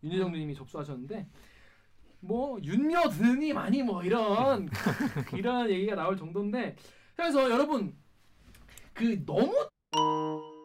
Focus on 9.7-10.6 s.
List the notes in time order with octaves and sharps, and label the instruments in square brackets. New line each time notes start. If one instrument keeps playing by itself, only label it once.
[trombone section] D#3 [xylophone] A#5 B5